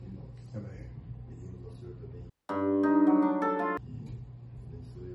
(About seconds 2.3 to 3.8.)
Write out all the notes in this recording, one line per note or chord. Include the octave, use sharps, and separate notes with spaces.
G2
D#4
F#3
D4
A4
F4